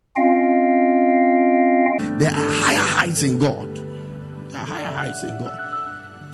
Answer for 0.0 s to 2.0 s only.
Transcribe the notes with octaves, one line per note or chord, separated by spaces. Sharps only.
C4 C#4 F4 D#5 F5 G5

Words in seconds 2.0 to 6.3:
there are higher heights in God. In God.